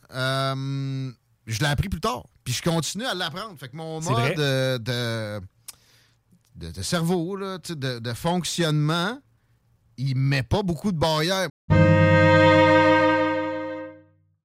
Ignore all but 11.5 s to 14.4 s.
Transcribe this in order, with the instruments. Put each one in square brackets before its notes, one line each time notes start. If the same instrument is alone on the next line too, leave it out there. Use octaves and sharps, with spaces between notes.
[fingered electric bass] G2 D#3 E3 [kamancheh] D#4 C5